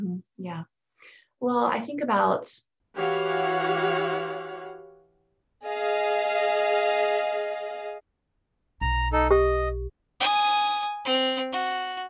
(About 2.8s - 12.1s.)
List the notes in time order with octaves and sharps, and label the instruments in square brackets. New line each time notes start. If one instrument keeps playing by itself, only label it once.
[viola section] E3 F#4 G4 C#5 F5 F#5
[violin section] G#4 D#5 F5
[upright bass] B1 [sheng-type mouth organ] A#5
[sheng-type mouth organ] D#4 A4
[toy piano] G4 [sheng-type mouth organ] D#5
[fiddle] G#5 D#6
C4
F#4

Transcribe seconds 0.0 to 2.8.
Mm-hmm. Yeah. Well, I think about